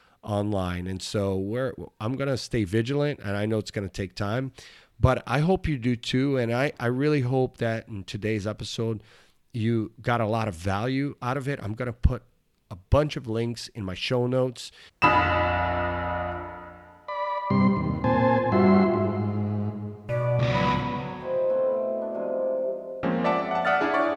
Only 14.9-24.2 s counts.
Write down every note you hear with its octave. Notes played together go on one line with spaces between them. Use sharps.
A#1 F2 B5 D#6 E7
D5 B5
G2 C3 G3 C6
D#2
A#2 C4 C5 G#5 A5
G2 G3 F4 F#4 E5 C6
G#2
B2 D5
C#2 B3
F#3 B5
F#3 G#5 A5
E4 C5 D#5 G5
B2 A3 C4 E4
D4
C3 D#3 F3 G#3
F3 G#3 A#3 C4 C#4
D5 E5 F#5 A5 D6
F#5 A5
D5 E5 F#5 D#6 F6 A6
D4 E4 G#4
C#5 D5 C#6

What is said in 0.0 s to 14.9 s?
online, and so we're I'm gonna stay vigilant, and I know it's gonna take time, but I hope you do too, and I I really hope that in today's episode you got a lot of value out of it. I'm gonna put a bunch of links in my show notes.